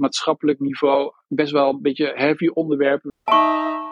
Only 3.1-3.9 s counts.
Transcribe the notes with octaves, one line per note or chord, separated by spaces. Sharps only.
D#4 E5 A5 C#6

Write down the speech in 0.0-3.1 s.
maatschappelijk niveau best wel een beetje heavy onderwerpen.